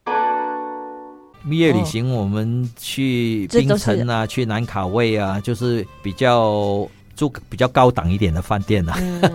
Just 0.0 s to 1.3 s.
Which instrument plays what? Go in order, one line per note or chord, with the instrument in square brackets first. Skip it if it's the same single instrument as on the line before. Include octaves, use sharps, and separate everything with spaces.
[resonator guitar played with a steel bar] A#3 D4 F#4 A4 B4